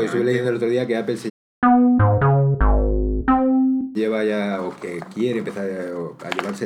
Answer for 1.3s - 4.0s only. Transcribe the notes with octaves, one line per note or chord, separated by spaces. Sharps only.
B3
G#2
C#3
G#1
C4